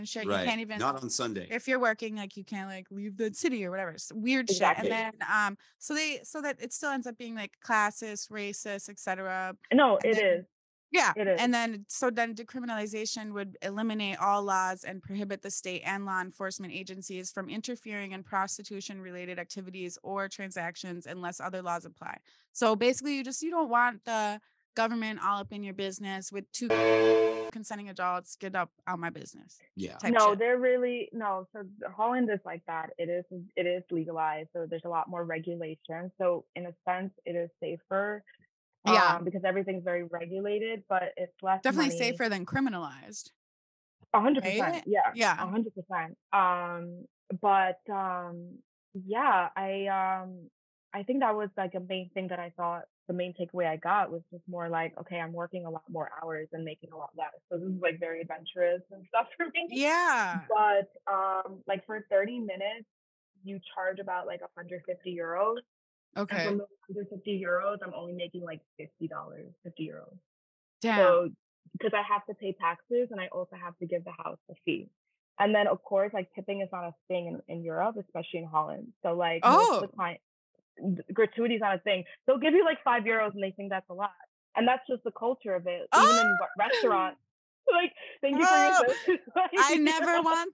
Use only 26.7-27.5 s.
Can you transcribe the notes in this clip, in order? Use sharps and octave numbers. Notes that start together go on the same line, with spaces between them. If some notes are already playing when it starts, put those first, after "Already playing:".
Already playing: A2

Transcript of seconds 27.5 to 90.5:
consenting adults, get up out my business. yeah. no, shit. they're really no. So Holland is like that. It is it is legalized, so there's a lot more regulation. So in a sense, it is safer. Yeah. um, because everything's very regulated, but it's less Definitely money. safer than criminalized. A hundred right? percent. Yeah. Yeah. A hundred percent. Um, but um, yeah, I um, I think that was like a main thing that I thought the main takeaway I got was just more like, okay, I'm working a lot more hours and making a lot less. So this is like very adventurous and stuff for me. Yeah. But um, like for 30 minutes, you charge about like 150 euros. Okay. And from those 150 euros, I'm only making like $50, 50 euros. Damn. So because I have to pay taxes and I also have to give the house a fee. And then of course, like tipping is not a thing in, in Europe, especially in Holland. So like most of Oh. the client gratuity is not a thing. They'll give you like five euros and they think that's a lot. And that's just the culture of it. Even in Oh. re- restaurants. Like, thank you for Oh, your service. Like, I you never know? want